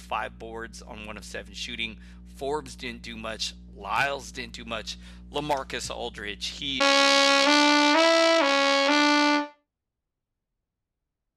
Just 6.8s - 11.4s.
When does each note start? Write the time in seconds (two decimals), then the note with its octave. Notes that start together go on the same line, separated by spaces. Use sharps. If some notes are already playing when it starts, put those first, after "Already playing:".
Already playing: C#4
7.47 D4
7.95 E4
8.41 C#4
8.89 D4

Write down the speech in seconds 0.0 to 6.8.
five boards on one of seven shooting. Forbes didn't do much. Lyles didn't do much. LaMarcus Aldridge, he